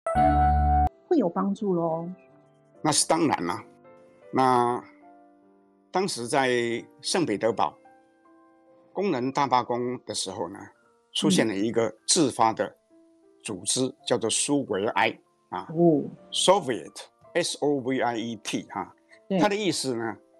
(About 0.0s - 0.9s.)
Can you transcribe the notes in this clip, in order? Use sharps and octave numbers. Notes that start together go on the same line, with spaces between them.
E5
D2 D3 A3 D4 F#5